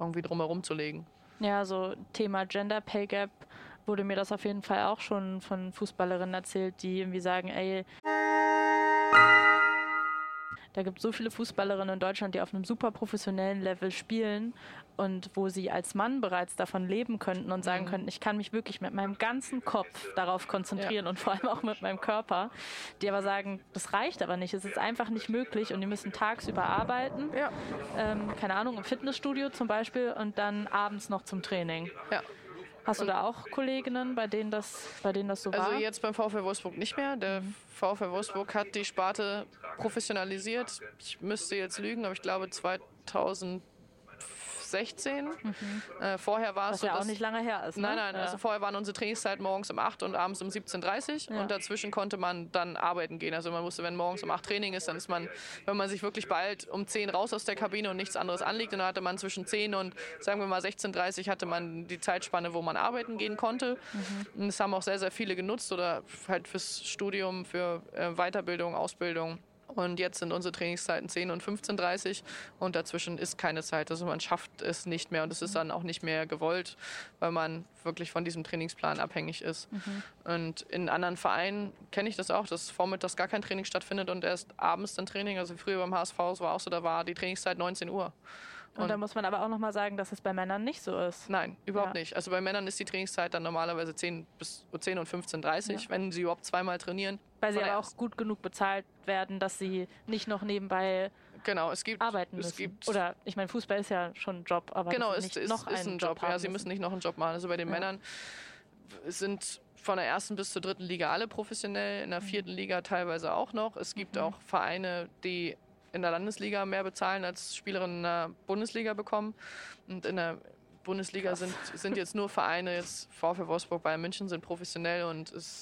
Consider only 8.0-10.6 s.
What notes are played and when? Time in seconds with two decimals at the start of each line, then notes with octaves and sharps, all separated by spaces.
8.05 D#4 G#4 A#5
9.13 D#6 F6 B6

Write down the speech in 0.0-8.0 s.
irgendwie drumherum zu legen. Ja, so Thema Gender Pay Gap wurde mir das auf jeden Fall auch schon von Fußballerinnen erzählt, die irgendwie sagen, ey,